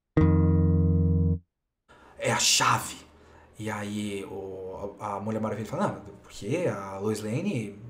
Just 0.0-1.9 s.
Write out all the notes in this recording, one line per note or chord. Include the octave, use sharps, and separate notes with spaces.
F2 D#3